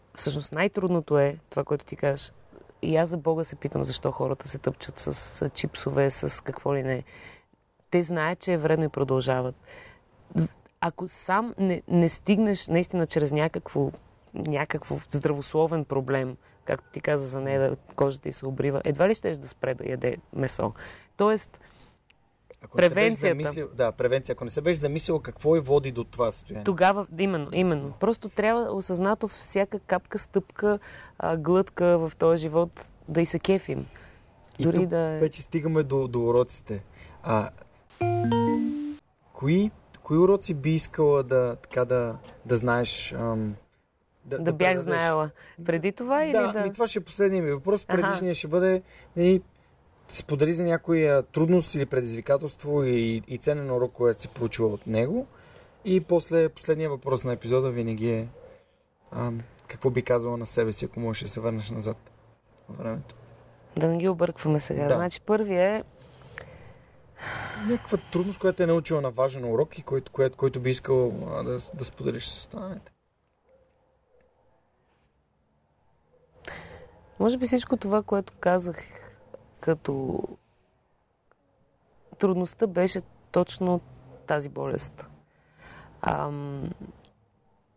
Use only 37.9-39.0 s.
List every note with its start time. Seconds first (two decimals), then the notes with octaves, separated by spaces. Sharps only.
38.01 A2 F4 F5
38.24 A#3
38.32 A#4 A#5
38.47 D4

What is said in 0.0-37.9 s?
всъщност най-трудното е това, което ти кажеш. И аз за Бога се питам защо хората се тъпчат с чипсове, с какво ли не. Те знаят, че е вредно и продължават. Ако сам не, не стигнеш наистина чрез някакво, някакво здравословен проблем, както ти каза за нея, да кожата й се обрива, едва ли щеш да спре да яде месо. Тоест, Ако не Превенцията. Замислил, да, превенция. Ако не се беше замислил какво и води до това състояние. Тогава, именно, именно. Просто трябва осъзнато всяка капка, стъпка, глътка в този живот да и се кефим. И Дори тук да е... вече стигаме до, до уроците. А,